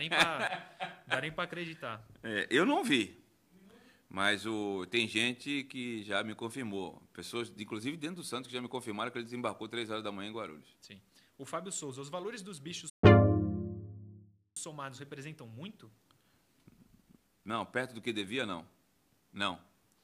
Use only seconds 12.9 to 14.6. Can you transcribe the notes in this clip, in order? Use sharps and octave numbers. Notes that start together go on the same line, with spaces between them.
F2 G#2 F4 D5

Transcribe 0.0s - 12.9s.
nem para acreditar. É, eu não vi. Mas o, tem gente que já me confirmou. Pessoas, inclusive dentro do Santos, que já me confirmaram que ele desembarcou 3 horas da manhã em Guarulhos. Sim. O Fábio Souza, os valores dos bichos